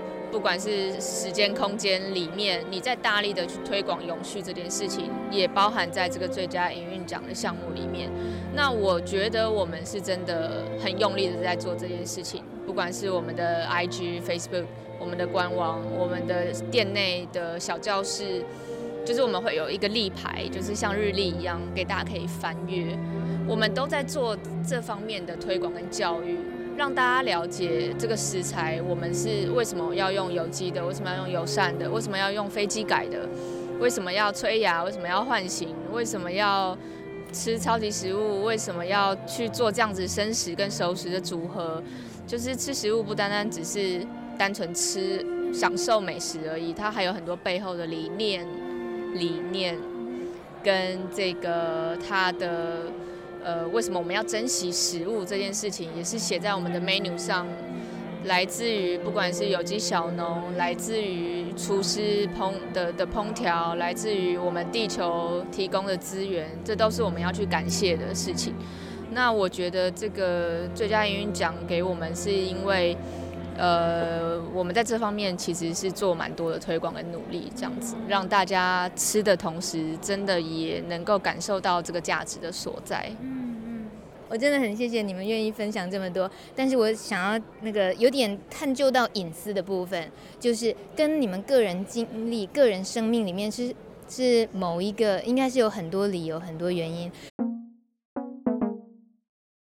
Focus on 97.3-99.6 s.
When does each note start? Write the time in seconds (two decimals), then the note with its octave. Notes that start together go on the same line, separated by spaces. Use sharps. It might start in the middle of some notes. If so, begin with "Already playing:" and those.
97.39 A#3 C4
98.16 B3 C#4
98.46 A3 B3
98.61 G#3 A#3